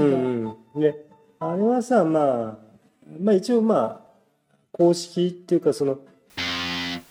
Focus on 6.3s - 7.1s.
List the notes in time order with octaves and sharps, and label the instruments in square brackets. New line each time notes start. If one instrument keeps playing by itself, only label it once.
[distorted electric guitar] F2